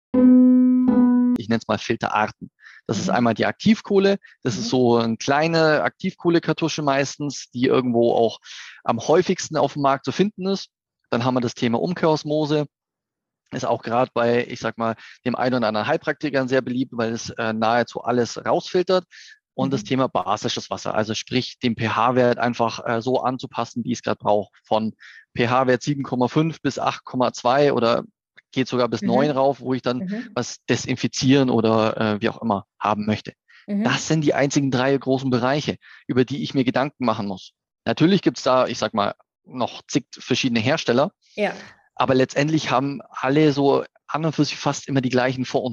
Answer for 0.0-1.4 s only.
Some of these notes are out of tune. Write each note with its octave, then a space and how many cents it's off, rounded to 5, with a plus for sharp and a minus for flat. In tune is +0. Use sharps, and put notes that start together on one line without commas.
B3 +40
B3 -5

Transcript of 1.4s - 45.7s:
ich nenne es mal Filterarten. Das mhm. ist einmal die Aktivkohle, das mhm. ist so eine kleine Aktivkohlekartusche meistens, die irgendwo auch am häufigsten auf dem Markt zu finden ist. Dann haben wir das Thema Umkehrosmose Ist auch gerade bei, ich sag mal, dem einen oder anderen Heilpraktikern sehr beliebt, weil es äh, nahezu alles rausfiltert. Und mhm. das Thema basisches Wasser, also sprich den pH-Wert einfach äh, so anzupassen, wie es gerade braucht. Von pH-Wert 7,5 bis 8,2 oder geht sogar bis mhm. 9 rauf, wo ich dann mhm. was desinfizieren oder äh, wie auch immer haben möchte. Mhm. Das sind die einzigen drei großen Bereiche, über die ich mir Gedanken machen muss. Natürlich gibt's da, ich sag mal, noch zig verschiedene Hersteller. Ja. Aber letztendlich haben alle so an und für sich fast immer die gleichen Vor- und